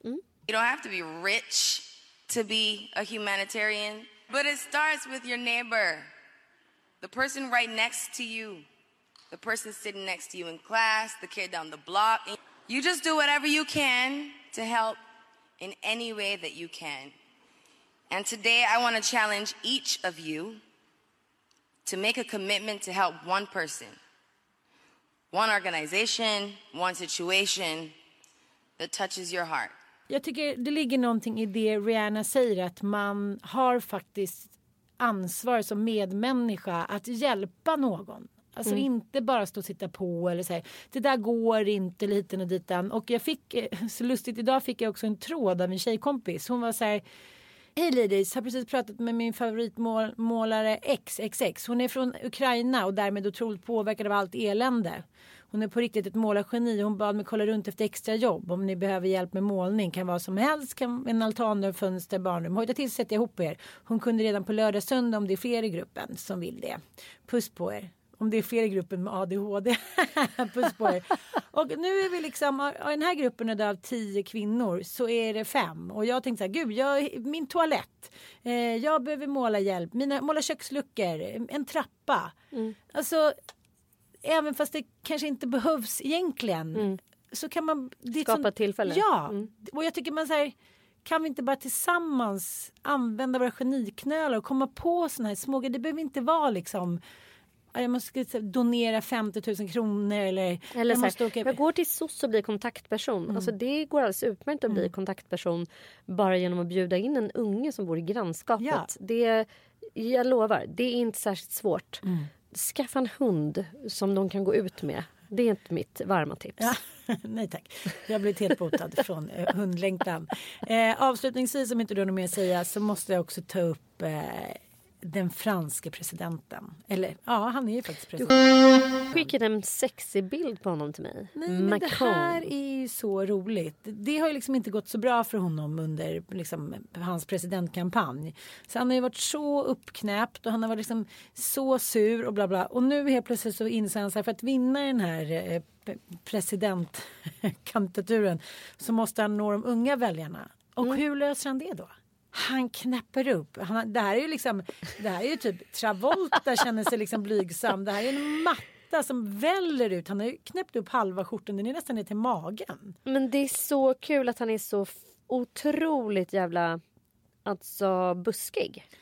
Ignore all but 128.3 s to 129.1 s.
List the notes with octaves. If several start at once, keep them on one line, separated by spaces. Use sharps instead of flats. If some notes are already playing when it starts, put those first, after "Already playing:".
Already playing: C4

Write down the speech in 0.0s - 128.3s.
Mm. You don't have to be rich to be a humanitarian. But it starts with your neighbor. The person right next to you. The person sitting next to you in class. The kid down the block. You just do whatever you can to help in any way that you can. And today I want to challenge each of you to make a commitment to help one person, one organization, one situation that touches your heart. Jag tycker det ligger någonting i det Rihanna säger att man har faktiskt ansvar som medmänniska att hjälpa någon. Alltså Mm. inte bara stå och sitta på eller säga det där går inte liten och ditan. Och jag fick, eh, så lustigt idag fick jag också en tråd av en tjejkompis. Hon var så här Hej ladies, har precis pratat med min favoritmålare XXX. Hon är från Ukraina och därmed otroligt påverkad av allt elände. Hon är på riktigt ett målargeni. Hon bad mig kolla runt efter extra jobb. Om ni behöver hjälp med målning. Kan vara som helst. Kan en altandörr, fönster, barnrum. Hojta till så sätter jag ihop er. Hon kunde redan på lördag, söndag om det är fler i gruppen som vill det. Puss på er. Om det är fler i gruppen med ADHD. Puss på er. Och nu är vi liksom, av den här gruppen är det av tio kvinnor så är det fem. Och jag tänkte så här, gud, jag, min toalett. Eh, jag behöver måla hjälp. Mina, måla köksluckor. En trappa. Alltså, även fast det kanske inte behövs egentligen. Så kan man... Skapa ett tillfälle. Ja. Och jag tycker man säger kan vi inte bara tillsammans använda våra geniknölar och komma på sådana här små. Det behöver inte vara liksom jag måste donera 50 000 kronor eller, Eller jag måste här, åka... jag går till SOS och blir kontaktperson. Alltså det går alldeles utmärkt att bli kontaktperson bara genom att bjuda in en unge som bor i grannskapet. Ja. Det, jag lovar, det är inte särskilt svårt. Skaffa en hund som de kan gå ut med. Det är inte mitt varma tips. Ja, nej tack. Jag har blivit helt botad från eh, hundlängtan. Eh, avslutningsvis, om inte du har något mer att säga, så måste jag också ta upp eh, den franske presidenten. Eller ja, han är ju faktiskt Du president.